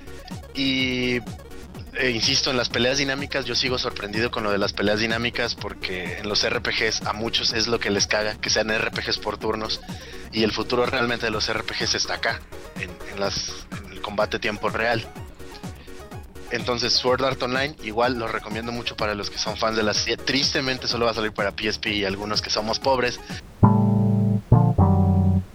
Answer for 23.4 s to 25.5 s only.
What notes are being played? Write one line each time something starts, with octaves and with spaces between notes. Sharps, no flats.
A2 C#3 G3 A3
A#2 D3 F3
F#2 D#3 F#3 G3